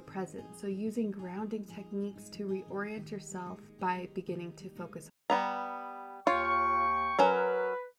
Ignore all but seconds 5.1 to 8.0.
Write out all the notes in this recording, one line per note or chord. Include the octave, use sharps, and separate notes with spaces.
G3 B3 A#5
D#2 F4 C#5 G5 C#6
F#3 C#4 A#4 B4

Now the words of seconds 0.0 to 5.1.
present, so using grounding techniques to reorient yourself by beginning to focus